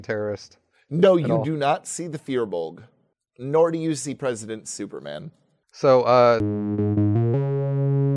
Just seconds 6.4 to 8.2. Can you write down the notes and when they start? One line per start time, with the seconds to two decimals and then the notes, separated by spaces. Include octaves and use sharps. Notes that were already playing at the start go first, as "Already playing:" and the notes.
Already playing: G#2
6.78 G#2
6.97 G#2
7.15 A#2
7.34 C#3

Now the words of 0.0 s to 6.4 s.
terrorist? No, you all. do not see the Firbolg, nor do you see President Superman. So, uh,